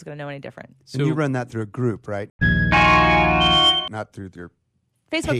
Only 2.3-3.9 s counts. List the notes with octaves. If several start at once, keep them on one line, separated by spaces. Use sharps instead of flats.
A#1 D#2 G#6
D#4 F4 F#4 G#5
G7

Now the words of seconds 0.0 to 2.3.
going to know any different. and you run that through a group, right?